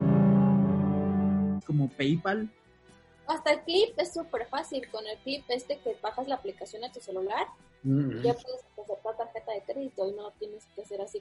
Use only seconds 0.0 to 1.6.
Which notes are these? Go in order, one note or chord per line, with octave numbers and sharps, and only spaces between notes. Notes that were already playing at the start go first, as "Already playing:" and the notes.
Already playing: F#2 C#3 E3 G3 C#4
F#2 D3 G3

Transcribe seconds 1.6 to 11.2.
como PayPal hasta el clip es súper fácil. Con el clip este que bajas la aplicación a tu celular, ya puedes aceptar tarjeta de crédito y no tienes que hacer así